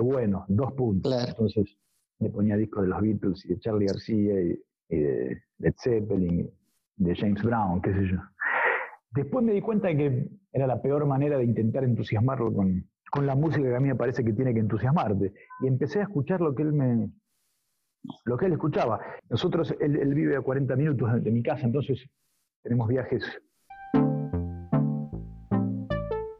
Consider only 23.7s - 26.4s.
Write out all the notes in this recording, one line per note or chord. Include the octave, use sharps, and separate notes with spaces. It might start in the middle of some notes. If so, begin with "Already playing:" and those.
Already playing: G5
D3 A3 C4
F2
D3 A3 C4
A1
A2 G3 C4
A1 D5
A4